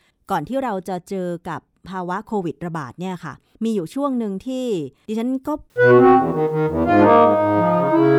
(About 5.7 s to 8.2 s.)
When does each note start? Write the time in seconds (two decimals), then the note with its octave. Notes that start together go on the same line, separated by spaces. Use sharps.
5.78 B2 B4
5.90 F#4
5.96 C4
6.02 F#4
6.14 E2
6.31 D#3
6.50 D#3
6.67 E2
6.84 G#2 F4
6.99 D4
7.02 A#3 D#4
7.20 G#2
7.38 G#2
7.56 F3
7.73 C#3
7.91 C#3 E4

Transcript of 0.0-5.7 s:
ก่อนที่เราจะเจอกับภาวะโควิดระบาดเนี่ยค่ะ มีอยู่ช่วงหนึ่งที่ดิฉันก็